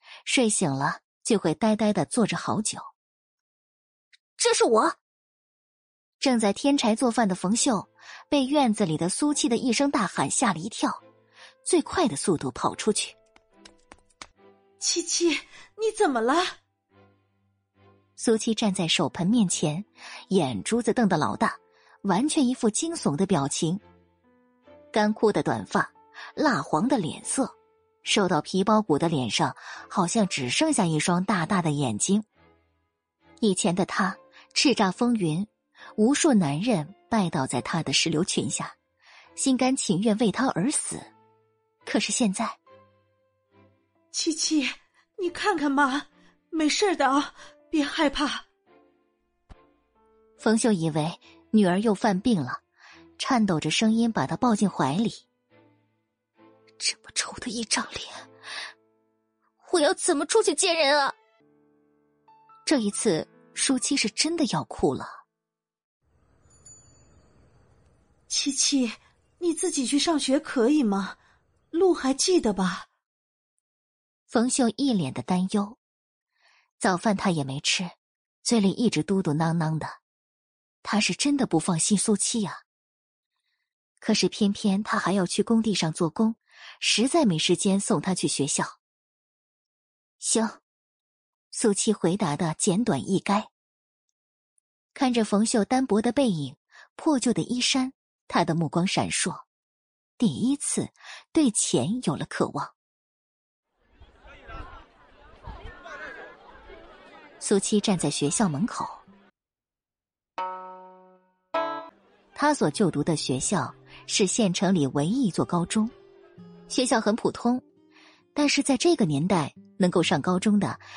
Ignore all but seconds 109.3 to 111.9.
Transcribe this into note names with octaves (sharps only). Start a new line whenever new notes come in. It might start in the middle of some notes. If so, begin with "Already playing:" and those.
F#3
D3 E4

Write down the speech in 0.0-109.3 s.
睡醒了。就会呆呆的坐着好久。这是我正在添柴做饭的冯秀，被院子里的苏七的一声大喊吓了一跳，最快的速度跑出去。七七，你怎么了？苏七站在手盆面前，眼珠子瞪得老大，完全一副惊悚的表情。干枯的短发，蜡黄的脸色。瘦到皮包骨的脸上，好像只剩下一双大大的眼睛。以前的他叱咤风云，无数男人拜倒在他的石榴裙下，心甘情愿为他而死。可是现在，七七，你看看妈，没事的啊，别害怕。冯秀以为女儿又犯病了，颤抖着声音把她抱进怀里。这么丑的一张脸，我要怎么出去见人啊？这一次，舒七是真的要哭了。七七，你自己去上学可以吗？路还记得吧？冯秀一脸的担忧，早饭他也没吃，嘴里一直嘟嘟囔囔的。他是真的不放心苏七呀。可是偏偏他还要去工地上做工。实在没时间送他去学校。行，苏七回答的简短易赅。看着冯秀单薄的背影、破旧的衣衫，他的目光闪烁，第一次对钱有了渴望。苏七站在学校门口，